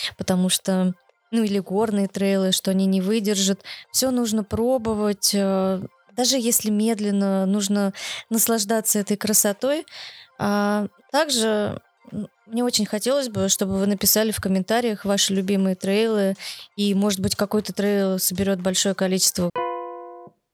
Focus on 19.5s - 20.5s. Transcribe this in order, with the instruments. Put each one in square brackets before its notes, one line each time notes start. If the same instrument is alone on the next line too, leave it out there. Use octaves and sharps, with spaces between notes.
[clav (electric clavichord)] F4 B4